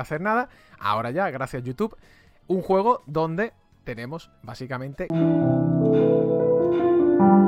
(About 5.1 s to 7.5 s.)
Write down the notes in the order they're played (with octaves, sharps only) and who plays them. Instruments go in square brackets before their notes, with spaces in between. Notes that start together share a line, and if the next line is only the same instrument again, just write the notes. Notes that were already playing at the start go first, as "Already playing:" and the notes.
Already playing: [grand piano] E3
D4
C3
E3
A3
B4
B4
B4
F4
F4
D4
G3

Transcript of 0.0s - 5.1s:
hacer nada. Ahora ya, gracias YouTube, un juego donde tenemos básicamente